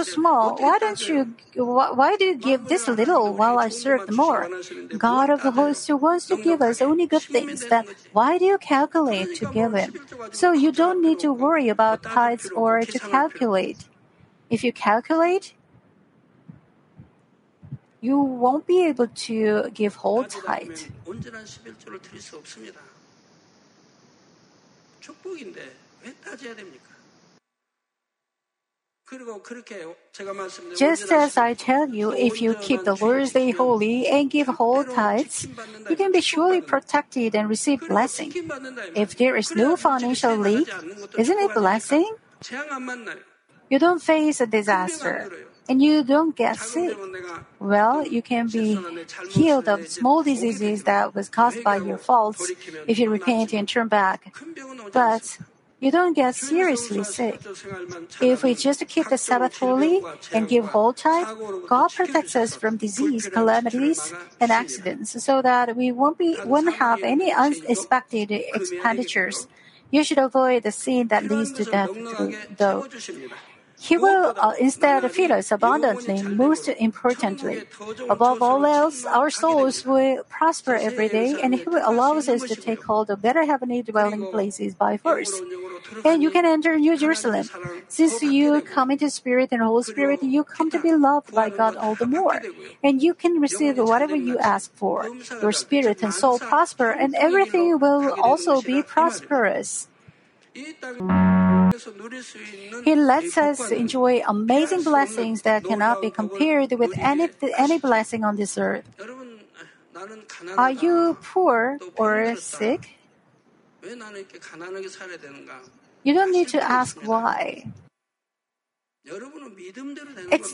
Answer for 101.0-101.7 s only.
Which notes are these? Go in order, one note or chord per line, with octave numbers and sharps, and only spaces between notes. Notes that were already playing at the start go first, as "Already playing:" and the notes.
Already playing: F#3
F#2
F#3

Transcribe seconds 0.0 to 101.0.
small. Why don't you? Why do you give this little while I serve more?" God of the hosts who wants to give us only good things. Then why do you calculate to give Him? So you don't need to worry about tithes or to calculate if you calculate, you won't be able to give whole tithe. Just as I tell you, if you keep the Lord's Day holy and give whole tithes, you can be surely protected and receive blessing. If there is no financial leak, isn't it blessing? You don't face a disaster and you don't get sick. Well, you can be healed of small diseases that was caused by your faults if you repent and turn back. But you don't get seriously sick. If we just keep the Sabbath holy and give whole tithe, God protects us from disease, calamities, and accidents so that we won't be won't have any unexpected expenditures. You should avoid the sin that leads to death, though. He will uh, instead feed us abundantly, most importantly. Above all else, our souls will prosper every day, and He will allow us to take hold of better heavenly dwelling places by force. and you can enter New Jerusalem. Since you come into Spirit and Whole Spirit, you come to be loved by God all the more. And you can receive whatever you ask for. Your spirit and soul prosper, and everything will also be prosperous.